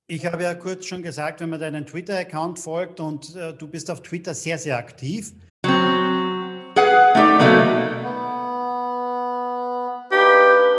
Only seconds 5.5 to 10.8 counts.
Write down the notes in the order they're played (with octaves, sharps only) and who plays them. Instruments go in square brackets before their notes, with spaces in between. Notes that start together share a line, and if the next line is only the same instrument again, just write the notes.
[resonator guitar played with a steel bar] F#3 C4
G#4 B4 F#5
A3 D#4 G4 D5
B2 F#3 A3 A#3 D#4
[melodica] B3
[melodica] A#3 D4 D#4 [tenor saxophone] G4 [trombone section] B4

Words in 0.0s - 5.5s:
Ich habe ja kurz schon gesagt, wenn man deinen Twitter-Account folgt und äh, du bist auf Twitter sehr, sehr aktiv,